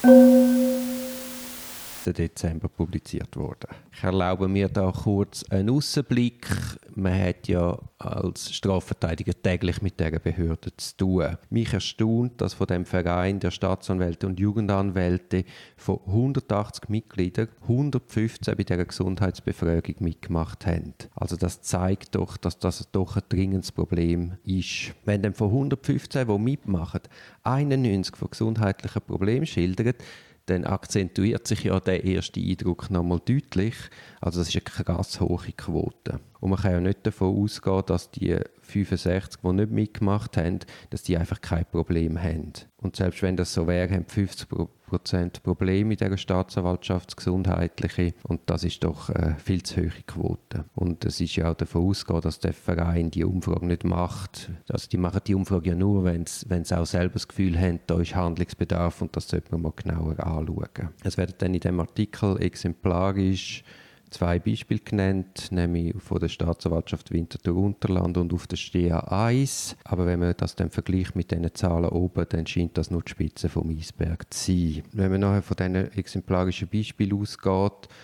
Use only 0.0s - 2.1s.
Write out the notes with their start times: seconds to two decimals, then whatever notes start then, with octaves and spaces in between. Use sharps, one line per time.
0.04 B3 C5